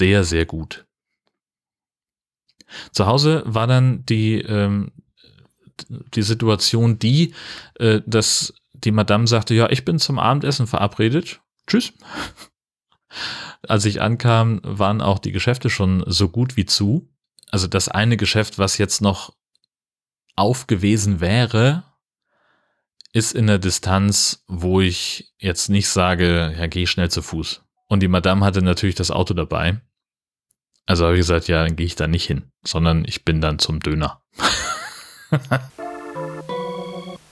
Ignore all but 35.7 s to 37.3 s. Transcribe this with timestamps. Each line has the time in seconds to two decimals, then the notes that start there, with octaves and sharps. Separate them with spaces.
35.78 D4 F4 A4 E5 F5
36.15 D#3 C5 B5
36.49 F3 F#3 B4 C#6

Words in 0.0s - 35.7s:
sehr, sehr gut. Zu Hause war dann die, ähm, die Situation die, äh, dass die Madame sagte, ja, ich bin zum Abendessen verabredet. Tschüss. Als ich ankam, waren auch die Geschäfte schon so gut wie zu. Also das eine Geschäft, was jetzt noch auf gewesen wäre, ist in der Distanz, wo ich jetzt nicht sage, ja, geh schnell zu Fuß. Und die Madame hatte natürlich das Auto dabei. Also habe ich gesagt, ja, dann gehe ich da nicht hin, sondern ich bin dann zum Döner.